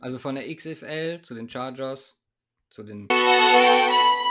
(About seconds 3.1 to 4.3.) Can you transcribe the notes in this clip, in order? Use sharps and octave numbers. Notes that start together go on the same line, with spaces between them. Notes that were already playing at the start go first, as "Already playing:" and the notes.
Already playing: B3 F#4 A4
F#5
G5
B5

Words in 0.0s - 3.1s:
Also von der XFL zu den Chargers, zu den.